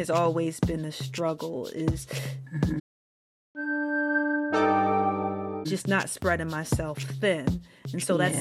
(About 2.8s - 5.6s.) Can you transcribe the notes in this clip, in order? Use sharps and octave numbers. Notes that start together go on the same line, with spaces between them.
D4 G6
G2 D#4 A4 G5 D6